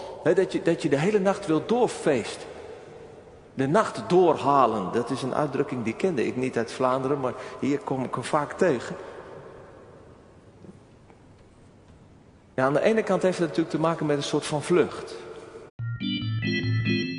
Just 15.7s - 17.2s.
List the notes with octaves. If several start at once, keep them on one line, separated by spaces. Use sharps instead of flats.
A#2
G3 B3 D4
A2
E3 G#3 C4 F4
A2
E3 G#3 C4 F4